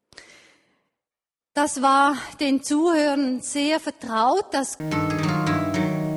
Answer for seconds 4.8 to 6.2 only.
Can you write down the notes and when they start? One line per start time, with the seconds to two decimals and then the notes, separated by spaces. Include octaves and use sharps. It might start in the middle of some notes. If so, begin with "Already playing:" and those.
Already playing: D#3
4.91 G2 A4
5.10 G#4
5.19 D#3 F#3
5.28 F4
5.46 G2 E4
5.74 D#3 F#3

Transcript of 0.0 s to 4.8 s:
Das war den Zuhörern sehr vertraut, dass